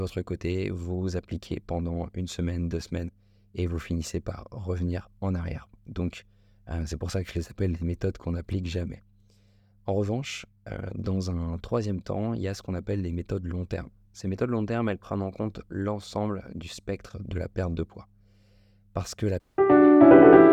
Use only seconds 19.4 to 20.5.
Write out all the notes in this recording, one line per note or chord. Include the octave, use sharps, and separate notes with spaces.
G4
D4 F#4
C#4 E4
G4 B4
F#4 A4
E4 G4